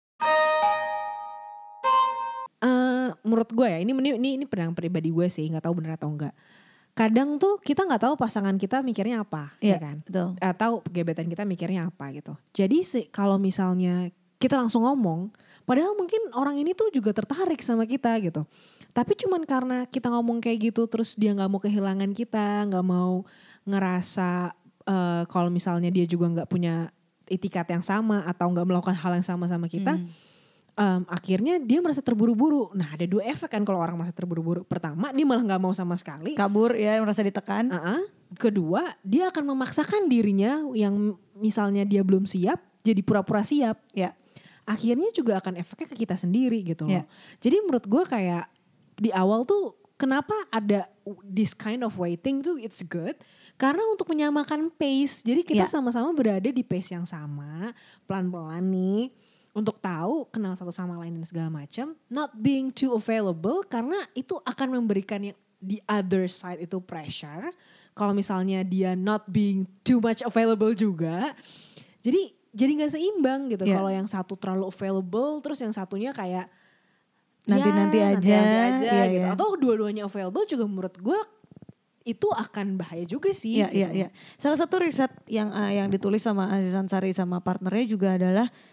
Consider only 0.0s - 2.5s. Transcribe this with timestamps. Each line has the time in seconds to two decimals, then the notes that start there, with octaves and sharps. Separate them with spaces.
0.22 D#5 A#5
0.62 G#5
1.84 C5 A#5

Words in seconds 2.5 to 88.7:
eh menurut gue ya ini ini ini, ini pedang pribadi gue sih nggak tahu bener atau enggak. Kadang tuh kita nggak tahu pasangan kita mikirnya apa, Iya, ya kan? betul. Atau gebetan kita mikirnya apa gitu. Jadi sih kalau misalnya kita langsung ngomong, padahal mungkin orang ini tuh juga tertarik sama kita gitu. Tapi cuman karena kita ngomong kayak gitu, terus dia nggak mau kehilangan kita, nggak mau ngerasa eh, kalau misalnya dia juga nggak punya itikat yang sama atau nggak melakukan hal yang sama sama kita, em, akhirnya dia merasa terburu-buru. Nah ada dua efek kan kalau orang merasa terburu-buru. Pertama dia malah nggak mau sama sekali. Kabur ya merasa ditekan. Uh-uh. Kedua, dia akan memaksakan dirinya yang misalnya dia belum siap jadi pura-pura siap. Ya. Akhirnya juga akan efeknya ke kita sendiri gitu loh. Ya. Jadi menurut gue kayak di awal tuh kenapa ada this kind of waiting tuh it's good karena untuk menyamakan pace. Jadi kita Ya. sama-sama berada di pace yang sama, pelan-pelan nih untuk tahu kenal satu sama lain dan segala macam, not being too available karena itu akan memberikan yang the other side itu pressure. Kalau misalnya dia not being too much available juga, jadi jadi nggak seimbang gitu. Ya. Kalau yang satu terlalu available, terus yang satunya kayak Nanti-nanti ya, aja, nanti-nanti aja iya, gitu. iya. Atau dua-duanya available juga menurut gue itu akan bahaya juga sih. Iya, iya, gitu. iya. Salah satu riset yang eh, yang ditulis sama Aziz Ansari sama partnernya juga adalah